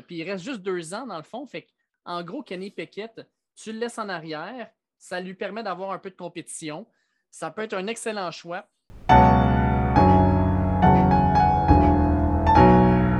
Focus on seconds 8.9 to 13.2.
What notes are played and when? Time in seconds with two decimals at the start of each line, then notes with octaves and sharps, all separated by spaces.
9.09 C#2 B2 F#3 F#5 A5
9.96 F#1 F#2 D3 F#3 G#5
10.82 F#1 E2 C#3 F#3 F#5 A5
11.11 G#5
11.35 G#5
11.40 F#5
11.68 E1 D2 D3 F#3 G#5
12.47 A5
12.55 B1 B2 F#3 G#5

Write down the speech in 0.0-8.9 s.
Puis il reste juste deux ans dans le fond. Fait en gros, Kenny Pickett, tu le laisses en arrière, ça lui permet d'avoir un peu de compétition. Ça peut être un excellent choix.